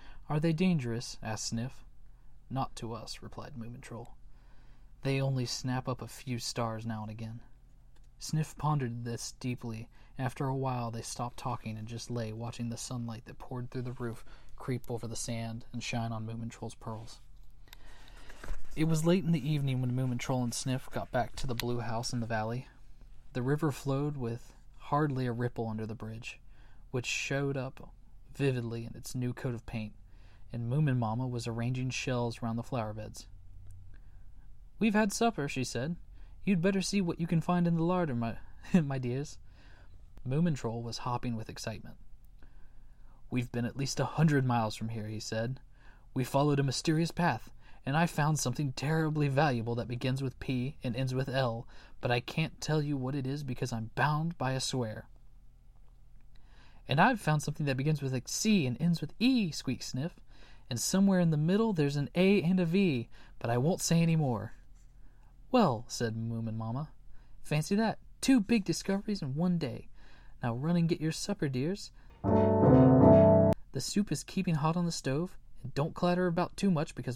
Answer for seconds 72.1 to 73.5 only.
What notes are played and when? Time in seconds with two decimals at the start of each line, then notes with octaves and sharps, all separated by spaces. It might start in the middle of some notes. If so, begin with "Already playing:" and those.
72.24 G2 F#3 A3
72.61 D2 C3 F#3 B3
73.00 G2 E3 A3 E4